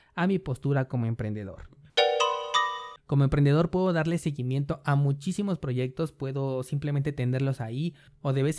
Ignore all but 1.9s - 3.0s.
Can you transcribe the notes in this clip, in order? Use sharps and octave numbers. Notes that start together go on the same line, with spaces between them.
A#4 B4 D5 F#5 G5 F7
B5 C6 D#6 E7
B5 D6 D#6 A#6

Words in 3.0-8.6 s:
Como emprendedor puedo darle seguimiento a muchísimos proyectos, puedo simplemente tenerlos ahí o de vez